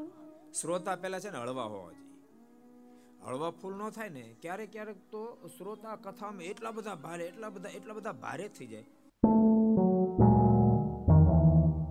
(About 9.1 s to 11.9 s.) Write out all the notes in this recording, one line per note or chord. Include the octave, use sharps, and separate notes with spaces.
A3
F#3
D2 A#2 F#3 G#3
F2 D#3
D#2 E3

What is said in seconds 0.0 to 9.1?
શ્રોતા પેલા છે ને હળવા હોવા જોઈએ. હળવા ફૂલ ન થાય ને, ક્યારેક ક્યારેક તો શ્રોતા કથામાં એટલા બધા ભારે, એટલા બધા એટલા બધા ભારે થઈ જાય.